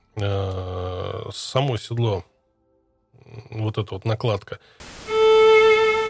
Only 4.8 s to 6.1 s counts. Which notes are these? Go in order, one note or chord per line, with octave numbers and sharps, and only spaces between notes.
A4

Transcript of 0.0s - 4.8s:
э, само седло, вот эта вот накладка,